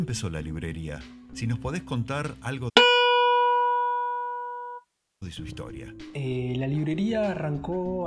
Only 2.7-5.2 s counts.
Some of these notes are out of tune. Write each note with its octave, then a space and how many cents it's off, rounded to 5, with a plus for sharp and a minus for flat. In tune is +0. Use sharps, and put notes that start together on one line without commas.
B4 -25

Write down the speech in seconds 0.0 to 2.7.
empezó la librería? Si nos podés contar algo